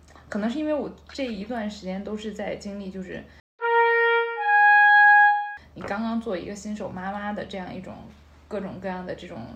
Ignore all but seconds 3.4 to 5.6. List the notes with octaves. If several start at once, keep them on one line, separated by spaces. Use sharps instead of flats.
A#4
G#5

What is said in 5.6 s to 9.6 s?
你刚刚做一个新手妈妈的这样一种各种各样的这种